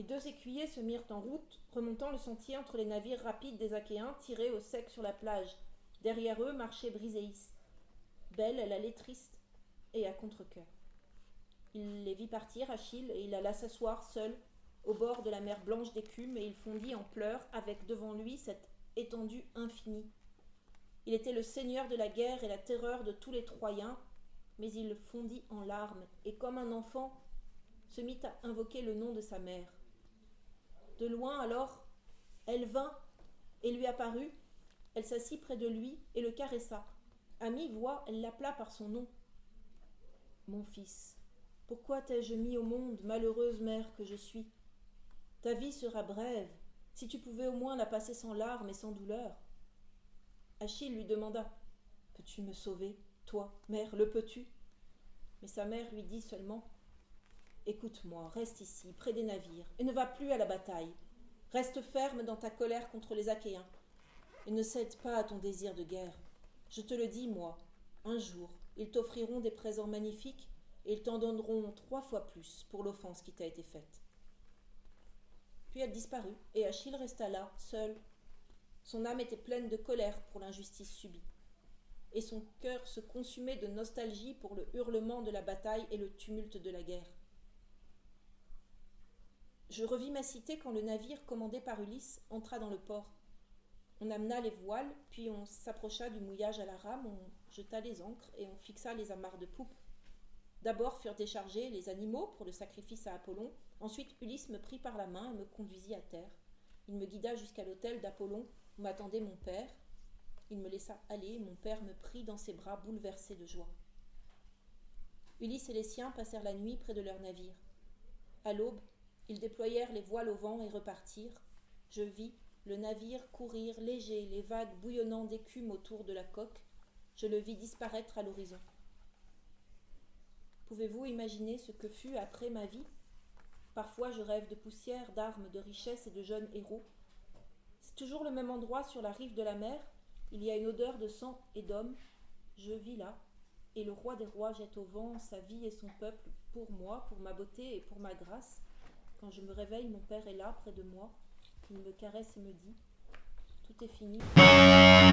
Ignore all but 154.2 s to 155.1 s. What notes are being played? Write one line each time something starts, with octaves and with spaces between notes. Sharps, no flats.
F#2 C#5